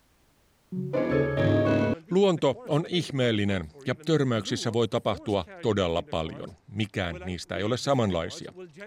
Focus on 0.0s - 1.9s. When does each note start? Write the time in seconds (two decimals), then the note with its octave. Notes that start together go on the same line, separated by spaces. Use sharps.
0.72 C#3 F#3
0.93 E1 C#4 D4 B4 C5 D#5
1.09 D#2 C#3 G#4 A4 C#5 G#6
1.37 E1 G#2 D#3 C#5 D#5
1.65 D#1 A3 B4 C#6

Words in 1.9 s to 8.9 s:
luonto on ihmeellinen ja törmäyksissä voi tapahtua todella paljon. Mikään niistä ei ole samanlaisia.